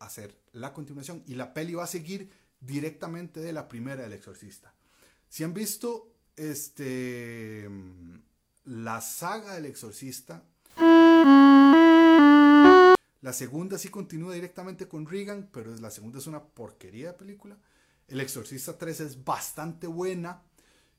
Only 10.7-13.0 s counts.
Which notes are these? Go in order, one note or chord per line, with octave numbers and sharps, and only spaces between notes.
E4
C#4
E4
D4
F#4